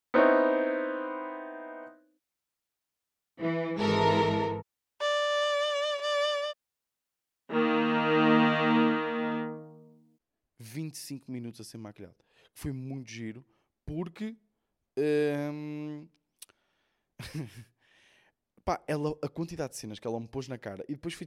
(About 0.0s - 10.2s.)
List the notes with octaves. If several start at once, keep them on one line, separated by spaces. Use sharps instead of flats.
B3 C4 D#4 E4 C#5
E3
G#1 E3 G#3 A4 A#4
D5
D5
D#3 A#3